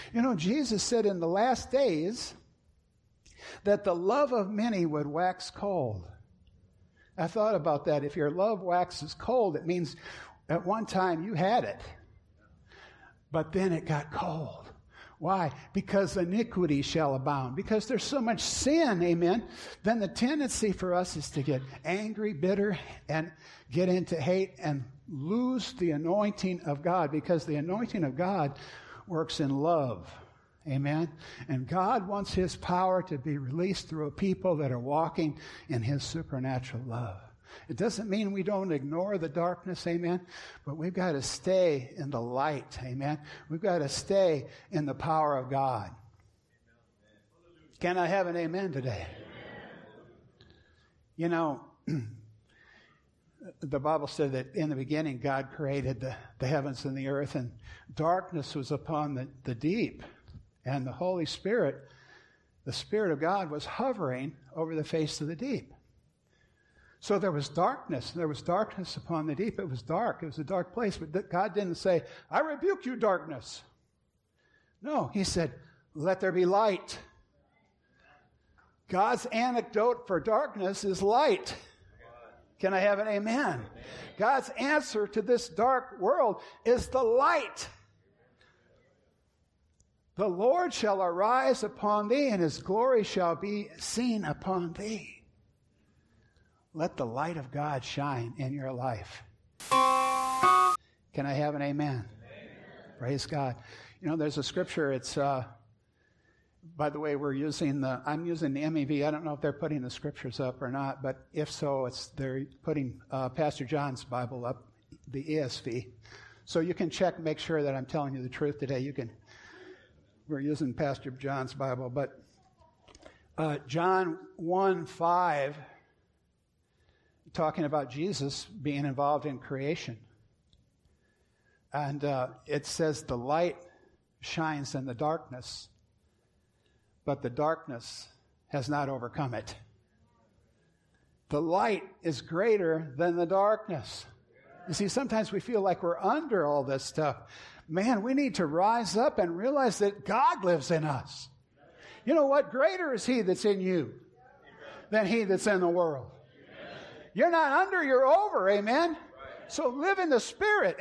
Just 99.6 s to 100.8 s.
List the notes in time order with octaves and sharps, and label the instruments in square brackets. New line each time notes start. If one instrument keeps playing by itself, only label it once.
[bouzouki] C4 [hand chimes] C#6
[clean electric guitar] F#4 [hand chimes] D#6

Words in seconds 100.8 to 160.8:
Can I have an amen? amen. Praise God. You know, there's a scripture, it's, uh, by the way, we're using the, I'm using the MEV. I don't know if they're putting the scriptures up or not, but if so, it's, they're putting uh, Pastor John's Bible up, the ESV. So you can check, make sure that I'm telling you the truth today. You can, we're using Pastor John's Bible, but uh, John 1 5, talking about Jesus being involved in creation. And uh, it says, the light shines in the darkness but the darkness has not overcome it. The light is greater than the darkness. You see, sometimes we feel like we're under all this stuff. Man, we need to rise up and realize that God lives in us. You know what? Greater is He that's in you than He that's in the world. You're not under, you're over. Amen. So live in the Spirit.